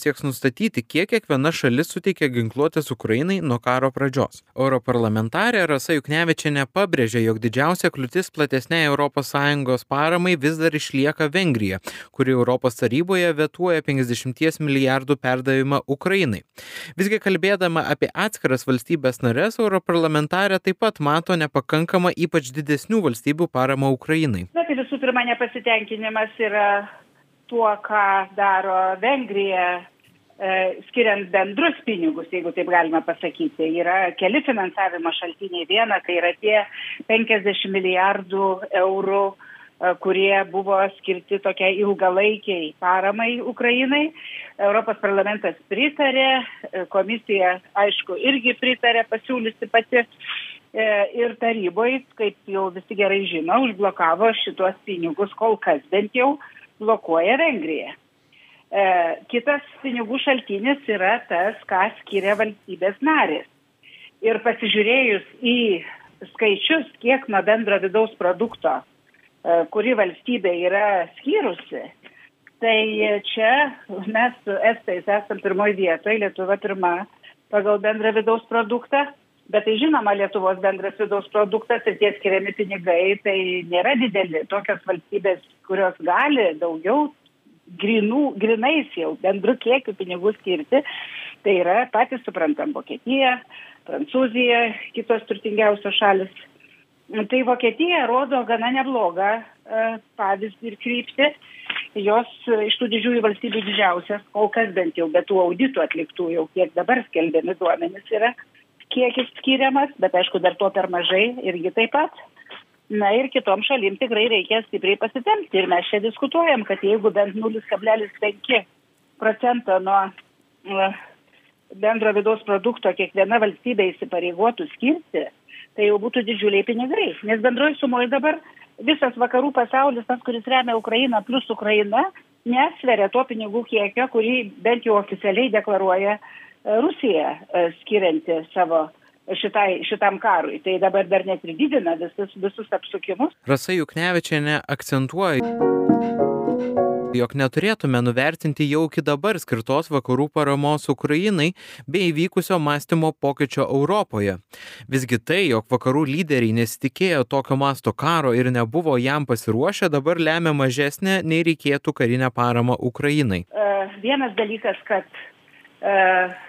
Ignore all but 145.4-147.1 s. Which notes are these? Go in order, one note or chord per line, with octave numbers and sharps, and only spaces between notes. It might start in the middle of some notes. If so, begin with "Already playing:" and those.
Already playing: A#3
C#4 F#4 A#4
A#3
F4 G#4 C#5 F5
B3
F#4 C#5 F5